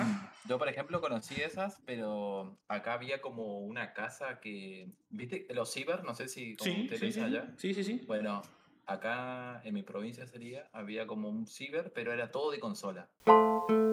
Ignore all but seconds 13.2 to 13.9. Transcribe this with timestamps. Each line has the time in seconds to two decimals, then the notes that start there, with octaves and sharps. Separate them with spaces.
13.27 A3 A4 C5 F5 A5 C6
13.69 A3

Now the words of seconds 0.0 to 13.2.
Yo, por ejemplo, conocí esas, pero acá había como una casa que, ¿viste? Los ciber, no sé si sí, sí, sí, allá. Sí, sí, sí. Bueno, acá en mi provincia sería, había como un ciber, pero era todo de consola.